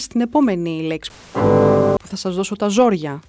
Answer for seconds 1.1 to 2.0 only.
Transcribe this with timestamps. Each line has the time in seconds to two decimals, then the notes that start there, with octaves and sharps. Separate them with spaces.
1.35 G#1 D3 G3 B4 C5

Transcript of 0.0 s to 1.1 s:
στην επόμενη λέξη